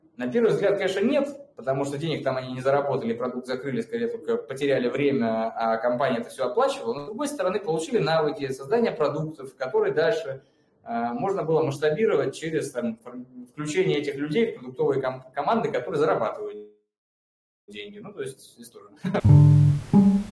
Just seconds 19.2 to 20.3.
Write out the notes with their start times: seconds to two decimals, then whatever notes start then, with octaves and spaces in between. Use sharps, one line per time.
19.25 G#2 D3
19.93 G3 G#3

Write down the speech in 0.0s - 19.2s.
на первый взгляд, конечно, нет, потому что денег там они не заработали, продукт закрыли, скорее только потеряли время, а компания это все оплачивала. Но, с другой стороны, получили навыки создания продуктов, которые дальше э, можно было масштабировать через там, включение этих людей в продуктовые ком- команды, которые зарабатывают деньги. Ну, то есть здесь тоже